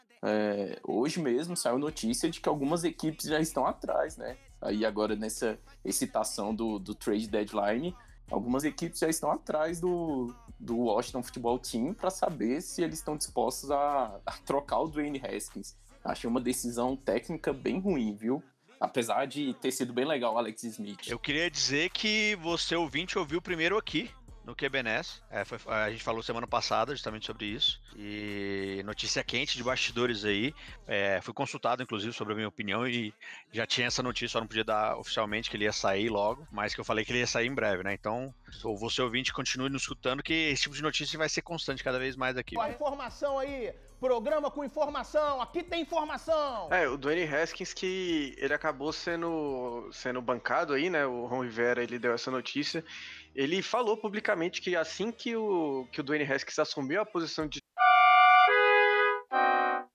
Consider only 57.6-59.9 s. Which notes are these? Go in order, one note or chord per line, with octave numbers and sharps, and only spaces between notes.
F5 F#5 D6
G#4 B4
B3 C4 D4 F#4 D#5 G5